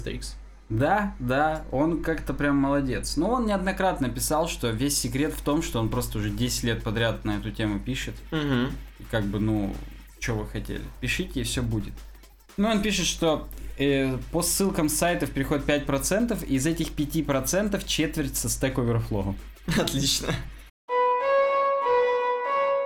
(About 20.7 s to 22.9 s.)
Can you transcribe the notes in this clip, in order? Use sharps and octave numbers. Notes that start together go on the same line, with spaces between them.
B4
C#5
B4
C#5